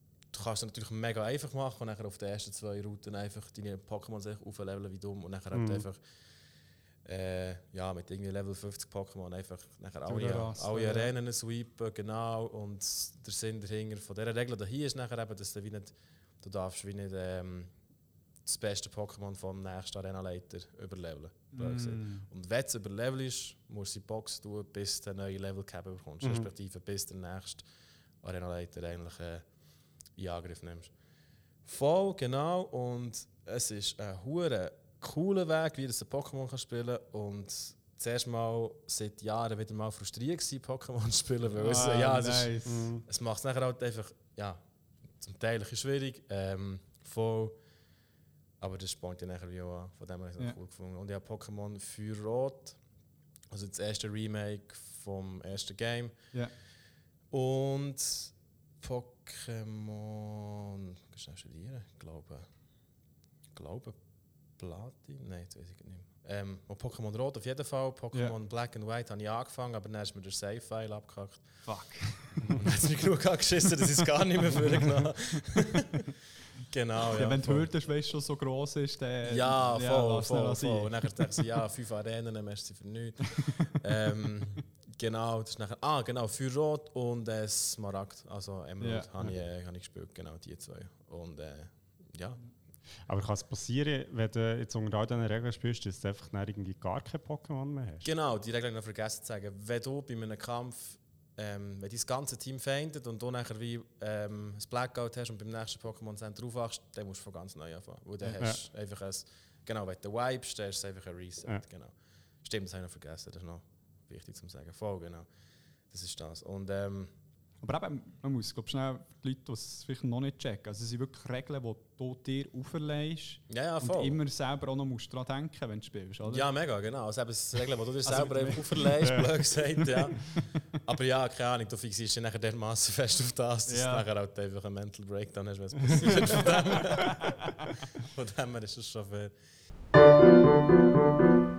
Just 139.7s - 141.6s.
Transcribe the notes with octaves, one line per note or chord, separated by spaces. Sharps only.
D3 D5
F3 B3 F4
D3
F3 B3 F4
D3
F3 B3 F4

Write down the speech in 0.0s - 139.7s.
du kannst es natürlich mega einfach machen und nachher auf den ersten zwei Routen einfach deine Pokémon sich aufleveln wie dumm und nachher halt einfach. Äh, ja, mit irgendwie Level 50 Pokémon einfach nachher alle, Durchrasten, alle ja. Arenen sweepen, genau. Und der Sinn dahinter von dieser Regel da hier ist nachher eben, dass du wie nicht, du darfst wie nicht ähm, das beste Pokémon vom nächsten Arenaleiter überleveln. gesagt. Und wenn es überlevel ist, musst du die Box tun, bis du einen neuen Level Cap bekommst, respektive bis der nächste Arenaleiter eigentlich äh, in Angriff nimmst. Voll, genau. Und es ist ein hure cooler Weg, wie du Pokémon kann spielen. Und zuerst mal seit Jahren wieder mal frustriert gewesen, Pokémon zu spielen, weil es, Ah, ja, es, ist, nice. es macht es nachher halt einfach, ja, zum Teil ein schwierig. Ähm, voll. Aber das spornt ja nachher wie auch an. Von dem habe ich es Ja. cool gefunden. Und ich habe Pokémon Feuer Rot, also das erste Remake vom ersten Game. Ja. Und Pokémon. Kannst du studieren? Ich glaube. Glaube Platin? Nein, das weiß ich nicht mehr. Ähm, und Pokémon Rot auf jeden Fall. Pokémon Ja. Black and White habe ich angefangen, aber dann ist mir der Save-File abgehackt. Fuck. Dann hat es mich genug angeschissen, dass ich es gar nicht mehr vorgenommen Genau, ja. Ja, wenn die. Hürde weißt, schon so gross ist, dann. Ja, voll, ihn voll, voll. Und dann dachte ich, ja, fünf Arenen, merci für nichts. ähm, Genau, das ist nachher, ah genau, für Rot und äh, Smaragd, also Emerald, Ja. habe ich, äh, hab ich gespielt, genau, die zwei. Und äh, ja, Aber kann es passieren, wenn du jetzt unter all diesen Regeln spielst, dass du einfach irgendwie gar kein Pokémon mehr hast? Genau, die Regel habe ich noch vergessen zu sagen. Wenn du bei einem Kampf, ähm, wenn dein ganze Team feindet und du nachher wie ähm, ein Blackout hast und beim nächsten Pokémon Center aufwachst, dann musst du von ganz neu anfangen. Weil dann Ja. hast einfach ein, genau, wenn du wipest, dann ist es einfach ein Reset. Ja. Genau. Stimmt, das habe ich noch vergessen, das ist noch wichtig zu sagen. Voll, genau. Das ist das. Und ähm, Aber eben, man muss glaub, schnell für die Leute, die es vielleicht noch nicht checken, also es sind wirklich Regeln, die du dir auferlegst ja, ja, und voll. immer selber auch noch musst daran denken, wenn du spielst, oder? Ja, mega, genau. Also eben das Regeln, die du dir Also selber einfach auferlegst, blöd gesagt, ja. Aber ja, keine Ahnung, du fixierst dich nachher dermaßen fest auf das, dass Ja. du nachher halt einfach einen Mental Breakdown hast, wenn es passiert. Von dem Von dem her ist das schon fair.